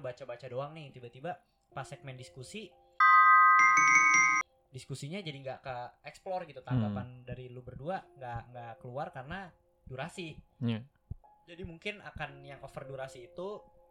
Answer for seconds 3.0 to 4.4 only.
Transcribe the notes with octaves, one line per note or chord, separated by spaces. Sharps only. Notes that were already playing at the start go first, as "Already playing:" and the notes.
Already playing: C6 D#6 G6 B6
C7
C#7
C7
C#7
C7